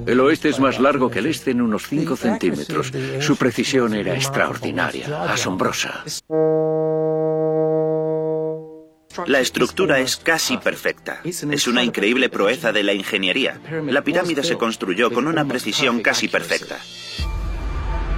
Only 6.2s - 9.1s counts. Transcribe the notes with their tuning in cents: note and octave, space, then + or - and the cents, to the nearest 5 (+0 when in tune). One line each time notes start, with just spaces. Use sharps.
D#3 +25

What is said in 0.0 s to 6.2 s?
El oeste es más largo que el este en unos 5 centímetros. Su precisión era extraordinaria, asombrosa.